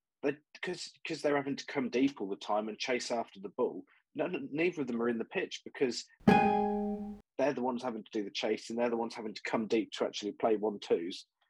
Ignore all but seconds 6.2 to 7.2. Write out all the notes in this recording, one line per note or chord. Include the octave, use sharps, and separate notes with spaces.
G#3 G#4 G5 G#5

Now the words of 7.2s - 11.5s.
they're the ones having to do the chasing. They're the ones having to come deep to actually play one twos